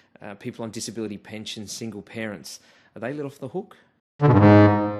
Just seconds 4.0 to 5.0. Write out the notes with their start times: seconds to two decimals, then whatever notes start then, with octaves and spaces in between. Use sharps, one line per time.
4.22 D3
4.28 B2
4.33 G2
4.39 G#2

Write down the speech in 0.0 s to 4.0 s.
uh, people on disability pensions, single parents. Are they let off the hook?